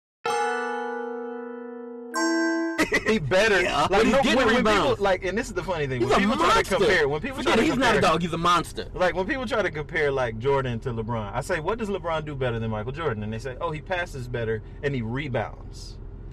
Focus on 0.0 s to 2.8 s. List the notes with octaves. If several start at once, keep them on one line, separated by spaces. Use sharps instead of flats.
B3 A4 A#4 F#5 G#5 D6
E4 A5 C6 G6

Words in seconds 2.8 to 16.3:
he better. Like, he's no, getting when, when rebounds. people like, and this is the funny thing. He's when people try to compare, when people try it, to he's not a dog. He's a monster. Like when people try to compare like Jordan to LeBron, I say, what does LeBron do better than Michael Jordan? And they say, oh, he passes better and he rebounds.